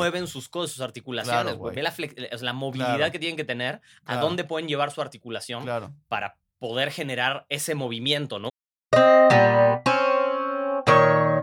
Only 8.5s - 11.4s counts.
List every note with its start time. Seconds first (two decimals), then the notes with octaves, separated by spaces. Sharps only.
8.93 C4 D#5
9.30 A#2 G3 B3
9.86 C4 C#4
10.87 A#2 D#3 C#5